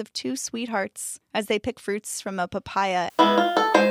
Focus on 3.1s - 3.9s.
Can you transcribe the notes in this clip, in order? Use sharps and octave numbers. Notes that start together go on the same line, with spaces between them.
G#3 B3 E4
F4
A4
G#3 C5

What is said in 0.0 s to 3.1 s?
of two sweethearts as they pick fruits from a papaya